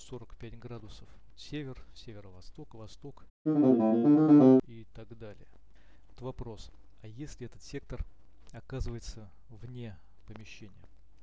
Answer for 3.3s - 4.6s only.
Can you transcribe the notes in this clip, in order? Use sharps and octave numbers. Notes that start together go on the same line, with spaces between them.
D#3
D3
C3
A#2
A2
A#2
D3
D#3
D3
C3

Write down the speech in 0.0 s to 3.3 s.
45 градусов. Север, северо-восток, восток